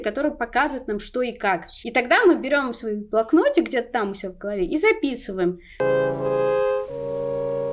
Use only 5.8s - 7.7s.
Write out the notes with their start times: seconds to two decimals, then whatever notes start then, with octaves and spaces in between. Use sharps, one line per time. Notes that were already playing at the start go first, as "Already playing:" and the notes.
Already playing: C#3 E3 G3 G#4 C5
6.19 G#4 C5
6.89 C#3 G3 A#4 C#5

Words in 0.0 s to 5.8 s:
которые показывают нам что и как. И тогда мы берем свой блокнотик где-то там у себя в голове и записываем.